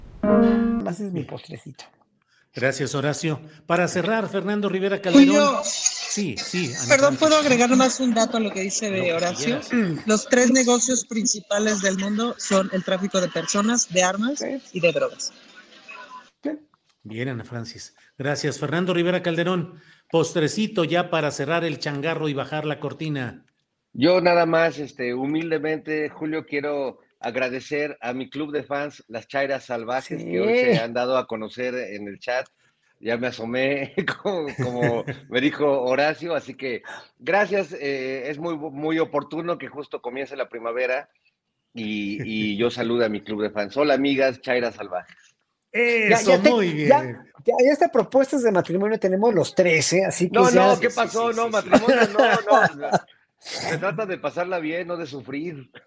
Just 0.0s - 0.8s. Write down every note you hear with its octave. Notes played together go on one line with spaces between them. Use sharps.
G#3
A#3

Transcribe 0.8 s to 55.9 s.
más es mi postrecito. Gracias, Horacio. Para cerrar, Fernando Rivera Calderón. Julio, sí, sí. Perdón. ¿puedo agregar más un dato a lo que dice de Horacio? quieras. Los tres negocios principales del mundo son el tráfico de personas, de armas y de drogas. Bien, Ana Francis. Gracias. Fernando Rivera Calderón, postrecito ya para cerrar el changarro y bajar la cortina. Yo nada más, este, humildemente, Julio, quiero agradecer a mi club de fans, las Chairas Salvajes, que hoy se han dado a conocer en el chat. Ya me asomé, como, como me dijo Horacio, así que gracias. eh, es muy, muy oportuno que justo comience la primavera y, y yo saludo a mi club de fans. Hola, amigas Chairas Salvajes. Eso, te- muy bien. Ya, ya, ya estas propuestas de matrimonio tenemos los tres, ¿eh? Así que No, ya- no, ¿qué pasó? No, matrimonio, no, no. Se trata de pasarla bien, no de sufrir.